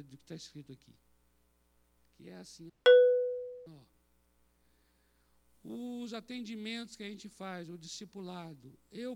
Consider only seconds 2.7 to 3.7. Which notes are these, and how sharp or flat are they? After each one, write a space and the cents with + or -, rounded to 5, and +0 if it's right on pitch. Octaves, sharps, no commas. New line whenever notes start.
B4 +5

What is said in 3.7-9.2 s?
ó os atendimentos que a gente faz, o discipulado, eu